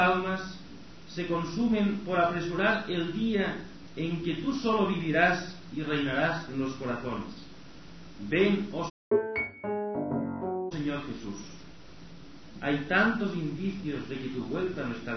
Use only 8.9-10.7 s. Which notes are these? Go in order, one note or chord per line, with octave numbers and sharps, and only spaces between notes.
A3
C#7
G#3
G1
F#1
F#3